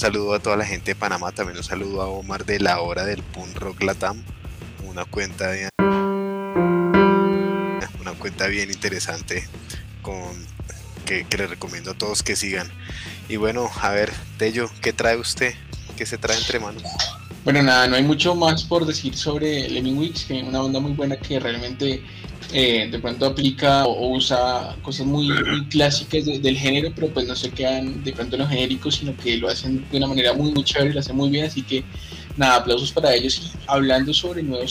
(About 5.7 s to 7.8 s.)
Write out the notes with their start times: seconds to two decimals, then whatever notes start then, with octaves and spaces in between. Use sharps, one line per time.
5.79 G3
6.56 F3
6.94 G3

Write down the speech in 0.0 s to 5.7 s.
saludo a toda la gente de Panamá, también un saludo a Omar de la hora del Punk Rock Latam, una cuenta,